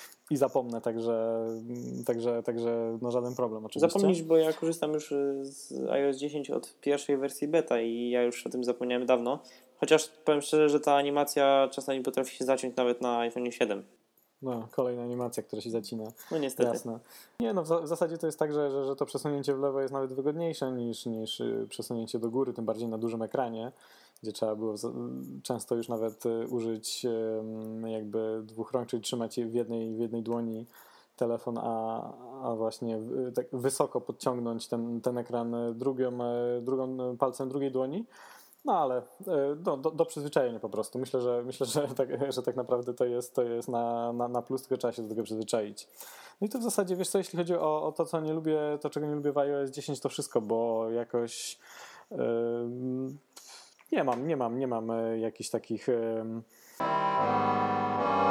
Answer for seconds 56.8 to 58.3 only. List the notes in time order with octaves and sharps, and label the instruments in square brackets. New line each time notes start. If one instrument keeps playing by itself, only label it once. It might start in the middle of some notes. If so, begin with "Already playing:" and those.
Already playing: [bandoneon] D#3 G3 C4 E4
G#2 D#3 G3 B3
G2 E3 G3 A#3 C#4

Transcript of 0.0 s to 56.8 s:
i zapomnę, także, także, także no żaden problem oczywiście. Zapomnisz, bo ja korzystam już z iOS 10 od pierwszej wersji beta i ja już o tym zapomniałem dawno. Chociaż powiem szczerze, że ta animacja czasami potrafi się zaciąć nawet na iPhone 7. No, kolejna animacja, która się zacina. No niestety. Jasne. Nie, no w, za, w zasadzie to jest tak, że, że, że to przesunięcie w lewo jest nawet wygodniejsze niż, niż y, przesunięcie do góry, tym bardziej na dużym ekranie, gdzie trzeba było często już nawet y, użyć jakby dwóch rąk, czyli trzymać je w jednej, w jednej dłoni telefon, a, a właśnie tak wysoko podciągnąć ten, ten ekran drugą, y, drugą palcem drugiej dłoni. No ale y, do, do, do przyzwyczajenia po prostu. Myślę, że myślę, że tak, że tak naprawdę to jest, to jest na, na, na plus, tylko trzeba się do tego przyzwyczaić. No i to w zasadzie, wiesz co, jeśli chodzi o, o to, co nie lubię, to czego nie lubię w iOS 10, to wszystko, bo jakoś ym, nie mam, nie mam, nie mam y, jakichś takich ym,